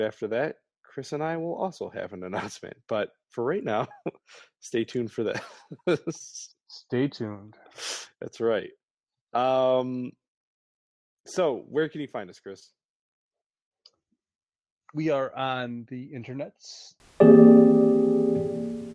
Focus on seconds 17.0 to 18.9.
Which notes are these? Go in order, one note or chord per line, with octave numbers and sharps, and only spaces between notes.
E3 A#3 C4 G4 G#4 D5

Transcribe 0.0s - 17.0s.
after that, Chris and I will also have an announcement. But for right now, stay tuned for that. Stay tuned. That's right. Um, so where can you find us, Chris? We are on the internets